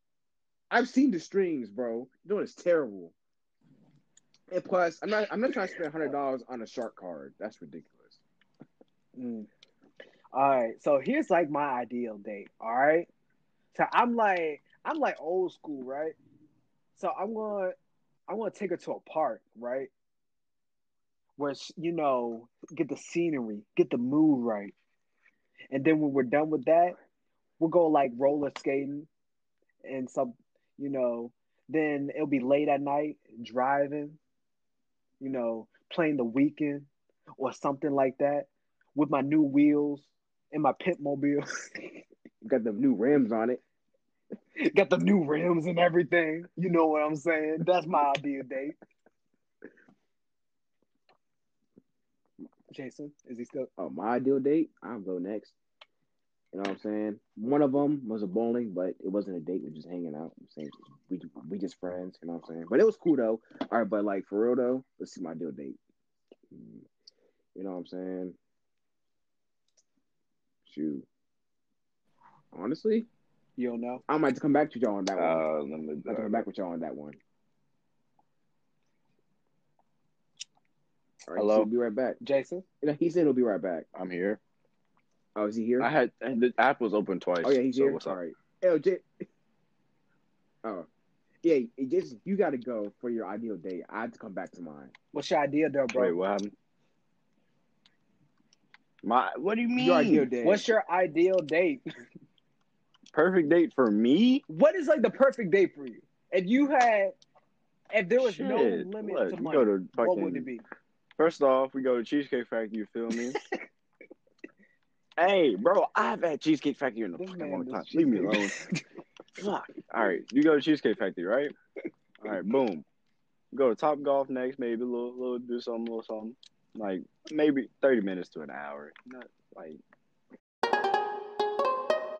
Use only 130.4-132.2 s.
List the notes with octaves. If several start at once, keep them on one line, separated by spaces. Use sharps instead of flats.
A#4
G#4
G4
G#4
G#4
C#5
C5
D#5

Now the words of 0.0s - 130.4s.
I've seen the streams, bro. Doing it's terrible. And plus, I'm not. I'm not trying to spend hundred dollars on a shark card. That's ridiculous. mm. All right, so here's like my ideal date. All right, so I'm like I'm like old school, right? So I'm gonna I'm gonna take her to a park, right? Where you know, get the scenery, get the mood right, and then when we're done with that, we'll go like roller skating and some, you know, then it'll be late at night driving, you know, playing the Weeknd or something like that with my new wheels and my pimp mobile. Got the new rims on it. Got the new rims and everything. You know what I'm saying? That's my ideal date. Jason, is he still? Oh, my ideal date. I'll go next. You know what I'm saying? One of them was a bowling, but it wasn't a date. We were just hanging out. Same, we we just friends. You know what I'm saying? But it was cool though. All right, but like for real though, let's see my ideal date. Mm, You know what I'm saying? Shoot. Honestly, You don't know? I might come back to y'all on that one. Uh, let me, I might come back with y'all on that one. All right, Hello? so he'll be right back. Jason? You know, he said he'll be right back. I'm here. Oh, is he here? I had and the app was open twice. Oh yeah, he's so here. Sorry. All up? right. Oh, J- oh, yeah. it Just you got to go for your ideal date. I have to come back to mine. What's your idea though, bro? Wait, what happened? My what do you mean? Your ideal date. What's your ideal date? perfect date for me? What is like the perfect date for you? If you had, if there was no limit what? to We money, go to what would it be? First off, we go to Cheesecake Factory. You feel me? hey, bro, I've had Cheesecake Factory in a This fucking long time. Leave me alone. Fuck. All right, you go to Cheesecake Factory, right? All right, boom. Go to Top Golf next, maybe a little, little do something, little something. Like maybe thirty minutes to an hour, not like